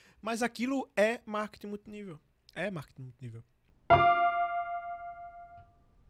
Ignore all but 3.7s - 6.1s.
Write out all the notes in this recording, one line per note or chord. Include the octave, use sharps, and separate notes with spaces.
F5 D6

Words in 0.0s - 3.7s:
Mas aquilo é marketing multinível. É marketing multinível.